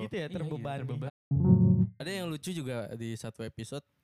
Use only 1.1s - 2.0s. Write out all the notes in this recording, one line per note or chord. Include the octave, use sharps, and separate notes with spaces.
F2 A2 C#3 F3 F#3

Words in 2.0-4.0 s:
Ada yang lucu juga di satu episode.